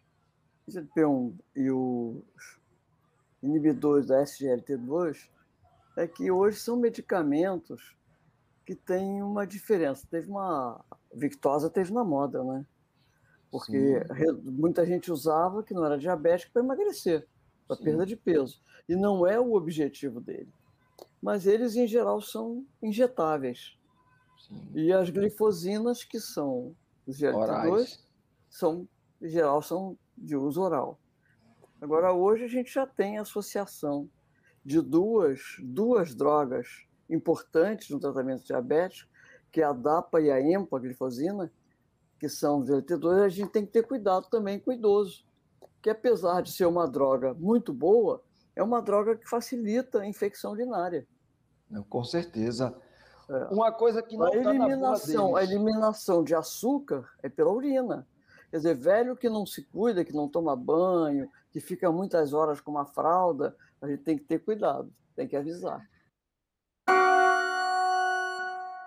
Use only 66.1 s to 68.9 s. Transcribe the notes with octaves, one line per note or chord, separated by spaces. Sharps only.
F#4 F5 D6 F#6